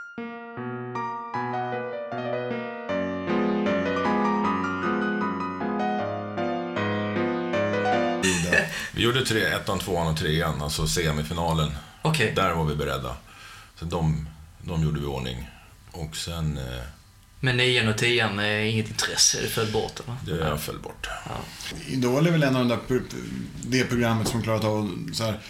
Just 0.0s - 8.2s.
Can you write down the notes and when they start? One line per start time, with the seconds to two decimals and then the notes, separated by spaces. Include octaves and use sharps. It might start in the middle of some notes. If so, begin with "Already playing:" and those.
Already playing: F6
0.18 A#3
0.57 B2
0.95 A#3 A#5 D6
1.34 B2 G#5 B5
1.53 D#5 F#5
1.72 A#3 B4
1.93 D5
2.12 B2 F5
2.18 D#5
2.25 D5
2.33 B4 D#5
2.51 A#3
2.89 F#2 D5
3.27 F3 G#3 B3
3.66 F#2 D5
3.85 B4 D#5
3.96 D6
4.05 F3 G#3 B3 G#5 B5
4.24 A#5 D6
4.44 F#2 B5 D#6
4.64 D6 F6
4.82 F3 G#3 B3 D#6 F#6
5.02 D#6 F#6
5.21 F#2 B5 D#6
5.40 B5 D#6
5.60 F3 G#3 B3 F5 G#5
5.79 D#5 F#5
5.98 G#2 D5 F5
6.37 F3 B3 D5 F5
6.76 G#2 B4 D#5
7.16 F3 B3
7.53 G#2 D5
7.73 B4 D#5
7.85 F#5
7.92 F3 B3 D5 F5